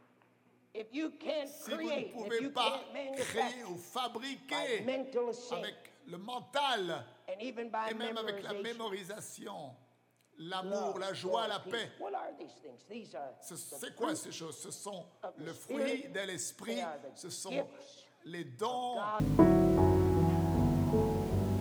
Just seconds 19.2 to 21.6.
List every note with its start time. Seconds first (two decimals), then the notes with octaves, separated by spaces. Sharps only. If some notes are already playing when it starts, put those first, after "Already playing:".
Already playing: G#1 D3
19.39 F#3 E4 F#4
19.77 F#2
20.16 E3
20.54 G1
20.93 A3
21.32 G2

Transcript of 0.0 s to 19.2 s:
si vous ne pouvez pas créer ou fabriquer avec le mental and even by et même avec la memorization, mémorisation, l'amour, la joie, joy, la paix, What are these things? These are ce- the c'est quoi ces choses? Ce sont of the le fruit de l'esprit, ce sont les dons